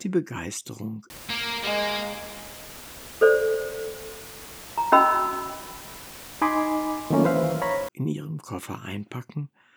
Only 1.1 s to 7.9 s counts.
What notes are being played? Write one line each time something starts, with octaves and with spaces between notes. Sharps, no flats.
A#3 A#4
G#3 A#3
A4 C5 D5
A#5
C#4 F#4 D#5 G5 B5 E6
D#4 D#5 G#5 B5 C6 D6
D#3 F#3 A3 A#3 C#4 F4
E3 B4 C5 E5 F5
C#5 A#5 B5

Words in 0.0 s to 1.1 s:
die Begeisterung